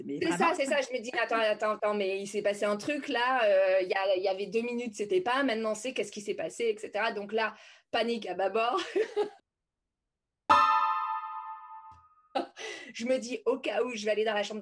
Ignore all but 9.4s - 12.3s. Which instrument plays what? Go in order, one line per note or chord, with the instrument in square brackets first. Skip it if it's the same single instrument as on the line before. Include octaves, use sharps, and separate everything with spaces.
[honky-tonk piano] A5 B5 C6 D#6 E6 A6